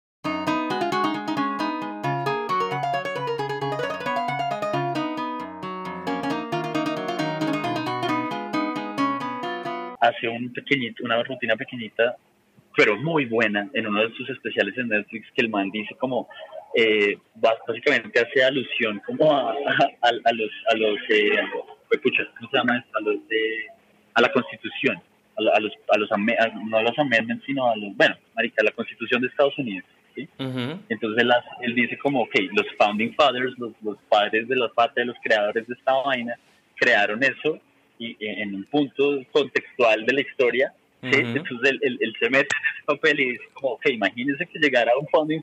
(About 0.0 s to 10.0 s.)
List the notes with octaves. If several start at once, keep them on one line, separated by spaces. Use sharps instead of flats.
F#2 D#4
B3 D#4
G#3 F#4
F4
G#3 F#4
D#4
G#3
D#4
G#3 C#4
B3 D#4
G#3
C#3 F4
A#3 G#4
F#3 F#4
A#4
C#3 F#5
F5
F#3 C#5
C#5
C#3 B4
A#4
C#3 G#4
G#4
C#3 G#4
D#5
B4
F#2 C#5
D#5
C#5
B4
B3 C#5
F5
C#3 F#5
F5
G#3 D#5
D#5
C#3 F4
B3 D#4
B3
F#2
F#3
F2
A#3 C#4
C#4
A#3 D#4
D#3 F4
F4
A#3 D#4
D#4
F#3
F4
D#3 D#4
G#3 D#4
C#4
D#4
B2 F4
D#4
B2 F#4
F4
B3 D#4
G#3 F4
B3 D#4
G#3 D#4
B2 C#4
B3 C#4
F#3 F4
B3 F4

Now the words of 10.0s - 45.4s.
hace un pequeñito, una rutina pequeñita, pero muy buena, en uno de sus especiales en Netflix, que el man dice como, eh, básicamente hace alusión como a, a, a los, a los, eh, escucha, ¿cómo se llama esto? A los de, a la constitución, a, a los, a los, a- no a los amendments, sino a los, bueno, marica, a la constitución de Estados Unidos, ¿sí? Ujú. Entonces él, él dice como, ok, los founding fathers, los, los padres de la patria, los creadores de esta vaina, crearon eso y en un punto contextual de la historia, ¿sí? Ujú. entonces él, él- él se mete en ese papel y dice como, ok, imagínense que llegara un founding